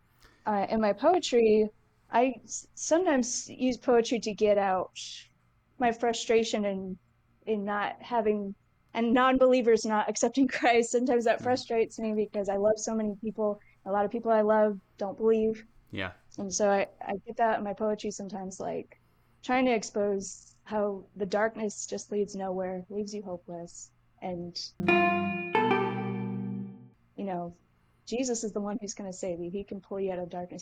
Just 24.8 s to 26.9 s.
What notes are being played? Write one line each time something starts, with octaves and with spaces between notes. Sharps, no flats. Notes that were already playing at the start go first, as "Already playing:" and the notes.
Already playing: G2 F3
F4
C2 B2 A4
G4